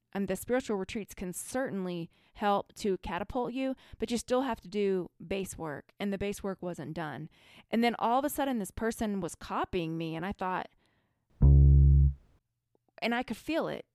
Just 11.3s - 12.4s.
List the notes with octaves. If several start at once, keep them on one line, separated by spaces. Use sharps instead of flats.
C#2